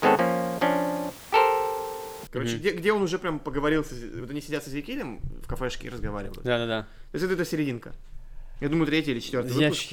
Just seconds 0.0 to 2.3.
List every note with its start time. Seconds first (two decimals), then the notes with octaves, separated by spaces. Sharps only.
0.02 D#3 G#3 B3 C4 A4 C#5
0.19 F3 A#3 C#4
0.61 F3 C#4 D4
1.32 G4 A4 A#4 C5